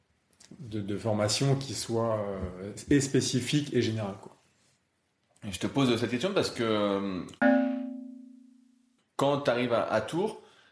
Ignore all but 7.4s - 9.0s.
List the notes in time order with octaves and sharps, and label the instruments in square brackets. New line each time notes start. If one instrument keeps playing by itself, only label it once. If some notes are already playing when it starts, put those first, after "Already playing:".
[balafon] A#3 C4 D5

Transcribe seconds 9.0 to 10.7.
quand tu arrives à, Tours,